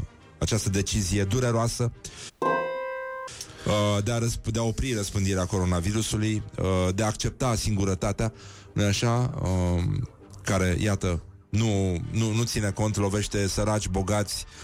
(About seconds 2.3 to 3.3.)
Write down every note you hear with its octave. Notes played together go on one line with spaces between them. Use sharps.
C5 B5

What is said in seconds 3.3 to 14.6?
uh, de a, răsp- de a opri răspândirea coronavirusului, uh, de a accepta singurătatea, nu așa, um, care, iată, nu, nu, nu ține cont, lovește săraci, bogați,